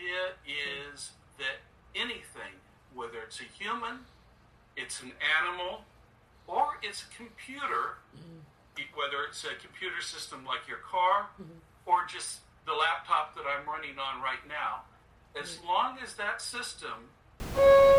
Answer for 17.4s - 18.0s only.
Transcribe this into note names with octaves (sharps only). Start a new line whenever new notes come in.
C#5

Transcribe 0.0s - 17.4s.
idea is that anything, whether it's a human, it's an animal, or it's a computer, whether it's a computer system like your car, or just the laptop that I'm running on right now, as long as that system